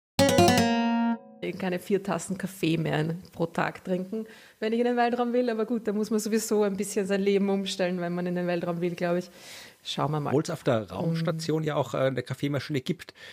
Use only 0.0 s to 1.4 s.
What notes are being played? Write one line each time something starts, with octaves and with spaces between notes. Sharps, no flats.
C#4
B3
F4
B3
A#3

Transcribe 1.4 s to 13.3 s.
ich keine vier Tassen Kaffee mehr pro Tag trinken, wenn ich in den Weltraum will. Aber gut, da muss man sowieso ein bisschen sein Leben umstellen, wenn man in den Weltraum will, glaube ich. Schauen wir mal. Obwohl es auf der Raumstation ja auch äh, eine Kaffeemaschine gibt.